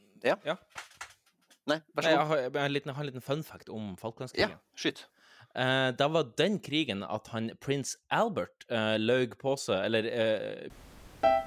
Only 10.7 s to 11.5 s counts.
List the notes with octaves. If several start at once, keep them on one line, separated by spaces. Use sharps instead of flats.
E5 G5